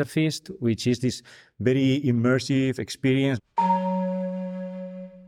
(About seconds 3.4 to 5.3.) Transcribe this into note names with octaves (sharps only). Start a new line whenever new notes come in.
F#3 A#5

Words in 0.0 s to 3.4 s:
Feast, which is this very immersive experience